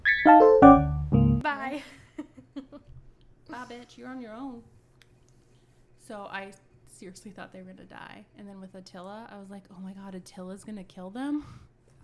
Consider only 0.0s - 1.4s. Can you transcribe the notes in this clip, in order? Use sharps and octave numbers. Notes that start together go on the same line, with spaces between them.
G#6 A6 B6 C#7
D#4 F5 A5
A4 C5
G#1 C#4 D5 F#5 G5 D6
D2
C#2 G#2 A#3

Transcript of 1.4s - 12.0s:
Bye. Bye, bitch. You're on your own. So I seriously thought they were gonna die. And then with Attila, I was like, oh my god, Attila's gonna kill them.